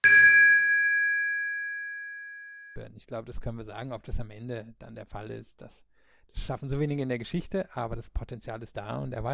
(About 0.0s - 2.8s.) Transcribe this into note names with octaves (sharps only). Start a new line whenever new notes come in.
G#6 D7